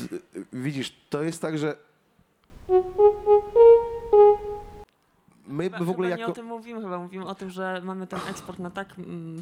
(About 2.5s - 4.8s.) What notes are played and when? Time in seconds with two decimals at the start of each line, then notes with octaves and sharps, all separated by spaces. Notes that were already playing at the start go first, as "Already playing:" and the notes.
2.70 F#4
2.98 G#4
3.27 G#4
3.56 A#4
4.13 G#4